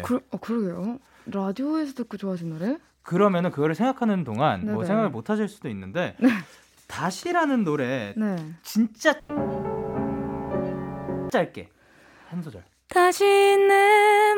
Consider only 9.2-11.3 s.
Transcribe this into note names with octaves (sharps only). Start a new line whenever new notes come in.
D4
E1 D2 C#3 G3 C#4
A4
E1 D2 C#3 G3
D2 C#3 F#3 D5
C#3 F#3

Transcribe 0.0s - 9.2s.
그, 어, 그러게요. 라디오에서 듣고 좋아하신 노래? 그러면은 그거를 생각하는 동안 뭐 네네. 생각을 못 하실 수도 있는데 다시라는 노래 네. 진짜